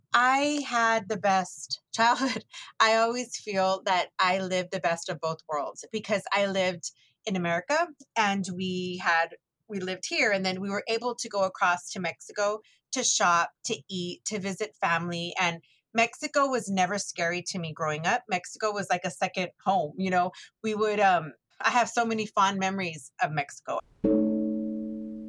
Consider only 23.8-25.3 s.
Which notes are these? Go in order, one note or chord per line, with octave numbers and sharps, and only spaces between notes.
A3 D#4 A4 C#5